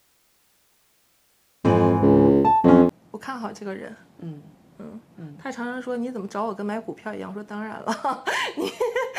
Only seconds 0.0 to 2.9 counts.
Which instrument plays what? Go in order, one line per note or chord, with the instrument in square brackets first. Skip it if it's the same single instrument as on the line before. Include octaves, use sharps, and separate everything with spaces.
[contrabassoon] F2 [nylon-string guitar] G#2 E3 C4
[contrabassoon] C#2
[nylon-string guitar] A5
[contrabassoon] F2 [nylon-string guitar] F#3 C#4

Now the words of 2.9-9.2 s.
我看好这个人，嗯嗯嗯。他常常说你怎么找我跟买股票一样？我说当然了，你